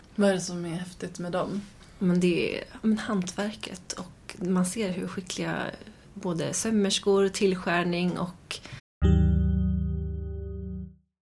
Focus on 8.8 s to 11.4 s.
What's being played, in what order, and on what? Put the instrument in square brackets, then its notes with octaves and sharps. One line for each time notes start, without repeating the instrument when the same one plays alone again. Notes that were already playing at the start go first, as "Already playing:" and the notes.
[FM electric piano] D2 G2 D#3 F#3 G4